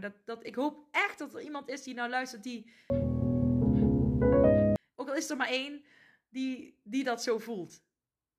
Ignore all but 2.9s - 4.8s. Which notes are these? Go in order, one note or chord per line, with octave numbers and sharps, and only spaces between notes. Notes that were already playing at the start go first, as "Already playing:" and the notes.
Already playing: E1 C#5
E1
E1
E1
C#2
C#2
C#2
C#2 B4
C#5
G#2 D#5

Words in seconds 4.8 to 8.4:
ook al is er maar één, die, die dat zo voelt.